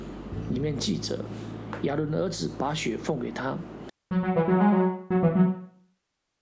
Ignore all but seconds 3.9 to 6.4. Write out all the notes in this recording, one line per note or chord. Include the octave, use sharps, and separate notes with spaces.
F#3
F#3
E3
F#3
G#3
F#3
F#3
E3
F#3